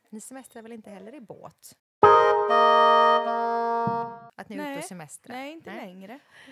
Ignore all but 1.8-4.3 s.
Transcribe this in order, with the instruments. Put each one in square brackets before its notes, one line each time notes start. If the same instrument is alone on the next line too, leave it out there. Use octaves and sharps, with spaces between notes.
[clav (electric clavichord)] G#4 [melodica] A#4 C5 D#5
[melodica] A#3 D#5
A#3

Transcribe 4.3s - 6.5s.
Att ni är ute och semestrar? nej, inte längre.